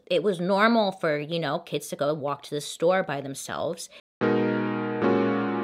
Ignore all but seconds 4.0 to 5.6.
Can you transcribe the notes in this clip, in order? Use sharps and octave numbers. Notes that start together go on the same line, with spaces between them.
B2 G#3 D#4 A#4
A#2 G#3 C#4 F#4 A#4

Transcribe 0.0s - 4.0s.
It was normal for, you know, kids to go walk to the store by themselves.